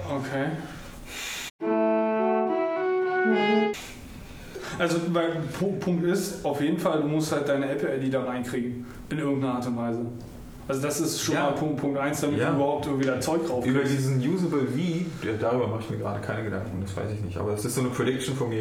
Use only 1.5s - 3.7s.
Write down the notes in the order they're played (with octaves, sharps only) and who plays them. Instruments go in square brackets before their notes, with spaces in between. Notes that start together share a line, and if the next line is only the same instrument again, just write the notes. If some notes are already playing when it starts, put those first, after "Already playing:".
[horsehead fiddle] A3 [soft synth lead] E4
[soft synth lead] F#4
[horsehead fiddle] E4
F#4
F#4
[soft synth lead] A3
[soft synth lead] G#3 [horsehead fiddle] G#4
[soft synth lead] A3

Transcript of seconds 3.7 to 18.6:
Also, Pu- Punkt ist, auf jeden Fall, du musst halt deine Apple-ID da reinkriegen. In irgendeiner Art und Weise. Also, das ist schon Ja. mal Punkt, Punkt 1, damit Ja. du überhaupt irgendwie da Zeug drauf Über diesen Usable Wie, darüber mache ich mir gerade keine Gedanken, das weiß ich nicht. Aber das ist so eine Prediction von mir.